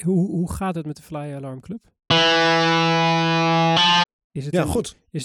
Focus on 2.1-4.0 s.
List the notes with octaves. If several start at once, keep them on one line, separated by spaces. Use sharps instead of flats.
E3
F3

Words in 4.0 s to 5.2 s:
Is het Ja, een, goed. Is